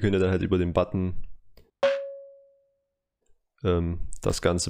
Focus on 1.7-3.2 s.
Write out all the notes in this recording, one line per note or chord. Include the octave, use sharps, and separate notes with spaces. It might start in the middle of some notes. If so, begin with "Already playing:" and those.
C#5